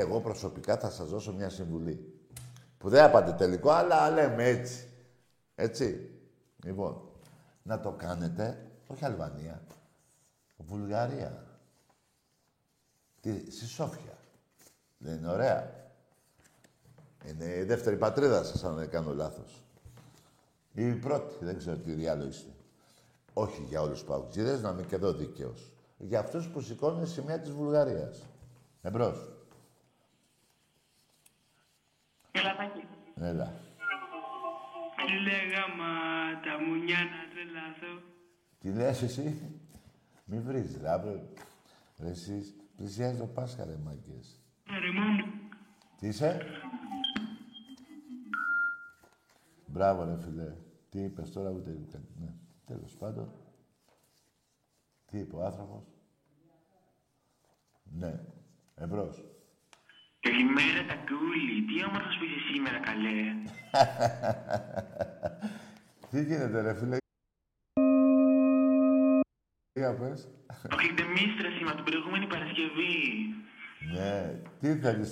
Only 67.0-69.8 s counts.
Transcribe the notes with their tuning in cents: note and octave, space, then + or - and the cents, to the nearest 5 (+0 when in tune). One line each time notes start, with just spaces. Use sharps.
C4 +35 D#5 +0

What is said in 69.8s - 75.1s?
για πες. Όχι, μίστρα σήμα την προηγούμενη Παρασκευή. Ναι. Τι θέλεις